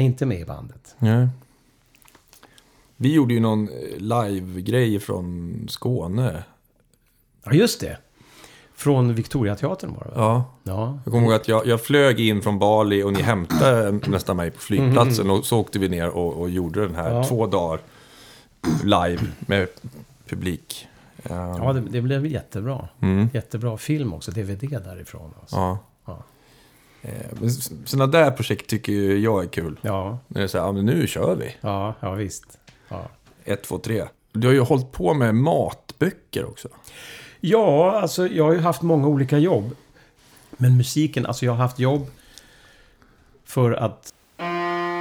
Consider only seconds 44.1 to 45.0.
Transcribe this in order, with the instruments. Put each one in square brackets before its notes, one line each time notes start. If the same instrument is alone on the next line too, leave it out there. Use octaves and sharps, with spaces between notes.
[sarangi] F3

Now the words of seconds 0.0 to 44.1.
är inte med i bandet. Nej. Vi gjorde ju någon eh, live-grej från Skåne. Ja, just det. Från Victoriateatern var det? Ja. Ja. Jag kommer ihåg att jag, jag flög in från Bali och ni hämtade nästan mig på flygplatsen. Och så åkte vi ner och, och gjorde den här Ja. två dagar live med publik. Ja, det, det blev jättebra. Mm. Jättebra film också, DVD därifrån. Alltså. Ja. Ja. Eh, Sådana där projekt tycker ju jag är kul. Ja, När det är så här, ja men nu kör vi. ja, ja visst. Ja. Ett, två, tre. Du har ju hållit på med matböcker också. ja, alltså jag har ju haft många olika jobb. Men musiken, alltså jag har haft jobb för att